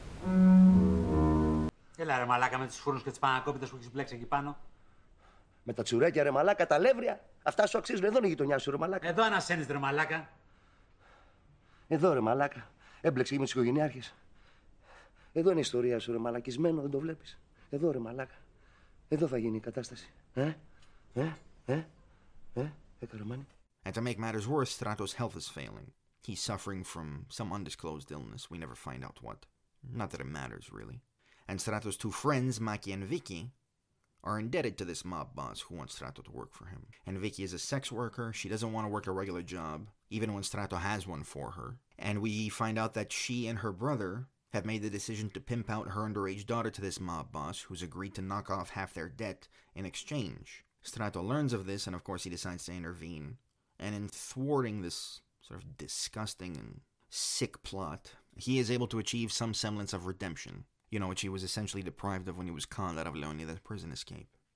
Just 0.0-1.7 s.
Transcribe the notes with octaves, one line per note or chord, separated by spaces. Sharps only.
F#3
E2
D#2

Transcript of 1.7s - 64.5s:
Έλα ρε μαλάκα με τους φούρνους και τις πανακόπιτες που έχεις μπλέξει εκεί πάνω. Με τα τσουρέκια, ρε μαλάκα, τα λεύρια. Αυτά σου αξίζουν. Εδώ είναι η γειτονιά σου, ρε μαλάκα. Εδώ ανασένεις ρε μαλάκα. Εδώ, ρε μαλάκα. Έμπλεξε με τους οικογενειάρχες. Εδώ είναι η ιστορία σου, ρε μαλακισμένο, δεν το βλέπεις. Εδώ, ρε μαλάκα. Εδώ θα γίνει η κατάσταση. Ε, ε, ε, ε, ε, καραμάνι. And to make matters worse, Strato's health is failing. He's suffering from some undisclosed illness. We never find out what. Not that it matters, really. And Strato's two friends, Maki and Vicky, are indebted to this mob boss who wants Strato to work for him. And Vicky is a sex worker. She doesn't want to work a regular job, even when Strato has one for her. And we find out that she and her brother have made the decision to pimp out her underage daughter to this mob boss, who's agreed to knock off half their debt in exchange. Strato learns of this, and of course, he decides to intervene and in thwarting this sort of disgusting and sick plot, he is able to achieve some semblance of redemption, you know, which he was essentially deprived of when he was conned out of Leonida's prison escape.